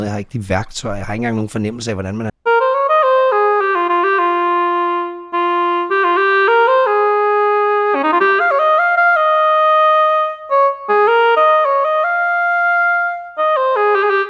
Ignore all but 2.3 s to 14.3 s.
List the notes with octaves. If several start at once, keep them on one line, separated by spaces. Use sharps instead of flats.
A#4
C5
C#5
D#5
C5
G#4
G4
F4
F4
G4
F4
F4
G4
F4
G4
A#4
C5
G#4
C#4
D#4
F4
G4
F5
C#5
D#5
F5
F5
D#5
C#5
G#4
A#4
D#5
C#5
D#5
F5
D#5
C5
G#4
G4
G#4
G4